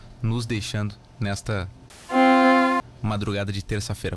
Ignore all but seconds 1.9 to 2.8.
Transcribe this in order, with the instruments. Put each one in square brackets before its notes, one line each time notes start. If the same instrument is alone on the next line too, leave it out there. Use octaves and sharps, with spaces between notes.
[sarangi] C4 [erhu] F4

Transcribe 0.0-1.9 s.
nos deixando nesta